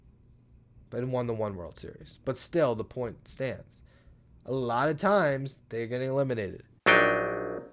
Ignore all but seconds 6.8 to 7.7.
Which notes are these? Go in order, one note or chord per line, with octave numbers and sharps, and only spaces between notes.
A#1 F#3 D4 D#4 G5